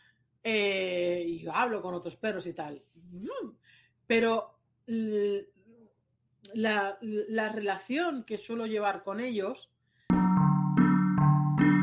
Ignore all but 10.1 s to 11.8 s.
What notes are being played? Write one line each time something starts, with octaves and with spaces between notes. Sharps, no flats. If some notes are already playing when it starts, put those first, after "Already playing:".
Already playing: F#3 B3 D4 F#5 A#5
D3
F#3 B3 D4
D3
F#3 B3 D4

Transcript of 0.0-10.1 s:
eh, y hablo con otros perros y tal. Pero la, relación que suelo llevar con ellos